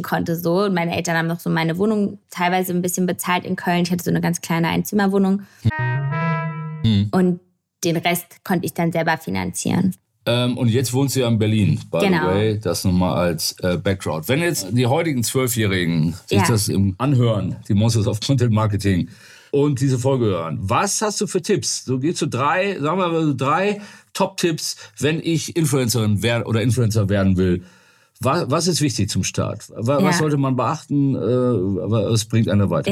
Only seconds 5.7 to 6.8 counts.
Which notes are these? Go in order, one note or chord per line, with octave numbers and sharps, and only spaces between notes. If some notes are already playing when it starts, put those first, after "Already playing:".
Already playing: D#4
B2
C#3
D#3 E4
E3
D#3